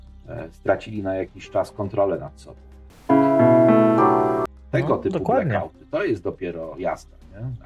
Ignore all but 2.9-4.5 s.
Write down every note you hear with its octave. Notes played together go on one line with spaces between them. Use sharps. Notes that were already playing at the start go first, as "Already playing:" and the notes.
C#3 E4 B4 E5
B2
A3
F#3 B3 D4 G4